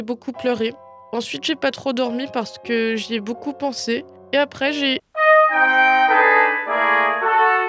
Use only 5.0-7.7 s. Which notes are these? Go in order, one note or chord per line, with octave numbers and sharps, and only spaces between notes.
D#5
C4 D#4 G5
D4 D#4 G#4 A4 B4
A3 A#3 E4 G#4 D5
F#4 A4